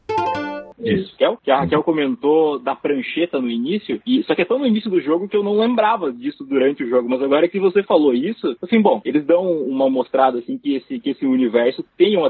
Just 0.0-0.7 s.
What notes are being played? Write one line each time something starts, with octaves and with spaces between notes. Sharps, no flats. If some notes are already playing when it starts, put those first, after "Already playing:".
A4
F4
C5
D4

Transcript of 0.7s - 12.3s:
Isso. Raquel? Que a Raquel comentou da prancheta no início, e só que é tão no início do jogo que eu não lembrava disso durante o jogo, mas agora que você falou isso, assim, bom, eles dão uma mostrada assim que esse, que esse universo tem uma